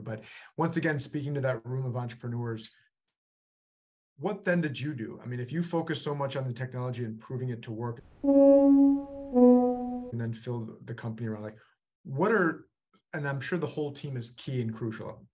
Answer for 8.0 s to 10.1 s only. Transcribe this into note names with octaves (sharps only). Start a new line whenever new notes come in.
C#4
B3